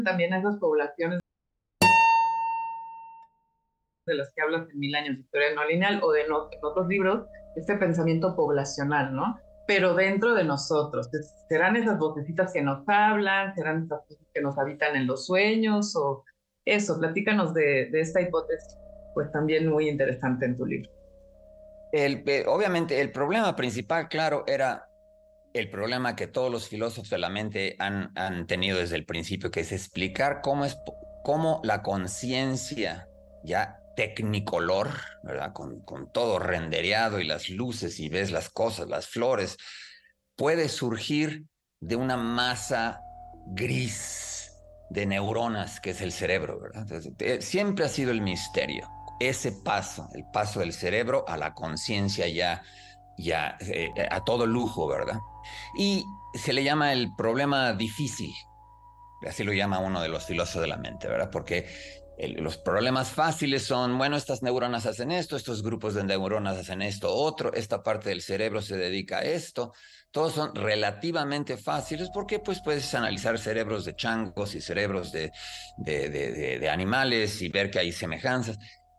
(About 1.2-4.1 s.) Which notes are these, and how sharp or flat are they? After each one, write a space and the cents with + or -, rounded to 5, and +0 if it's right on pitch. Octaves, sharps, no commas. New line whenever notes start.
A#5 -45